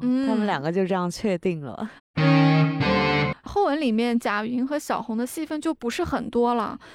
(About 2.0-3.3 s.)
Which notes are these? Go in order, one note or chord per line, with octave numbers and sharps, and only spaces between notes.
D#3 C#4
D#2 D3 G3 A4 C5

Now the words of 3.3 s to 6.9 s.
后文里面贾云和小红的戏份就不是很多了，